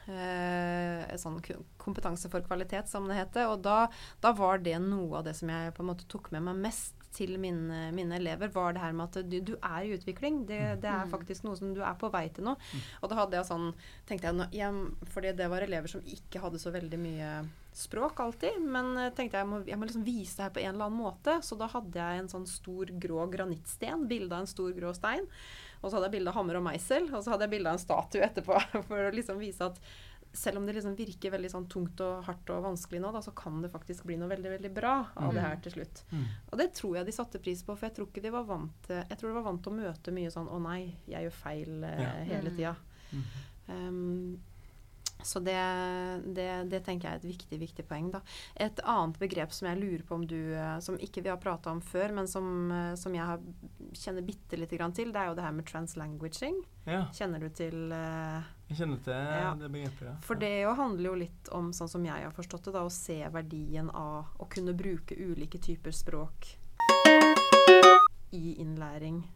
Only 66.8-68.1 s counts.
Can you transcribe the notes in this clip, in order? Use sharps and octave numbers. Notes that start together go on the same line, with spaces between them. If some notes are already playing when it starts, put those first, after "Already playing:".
Already playing: A#5
C#5
D#4
C#5
C#5
C#5
F#4
F#4 D#6